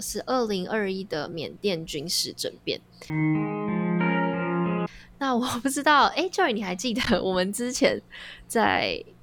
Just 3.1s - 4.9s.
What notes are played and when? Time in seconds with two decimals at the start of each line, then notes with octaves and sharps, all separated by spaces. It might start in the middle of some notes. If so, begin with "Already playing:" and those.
Already playing: D#3
3.35 G#3
3.68 F3
4.00 C#4 A#4
4.33 F3
4.66 G#3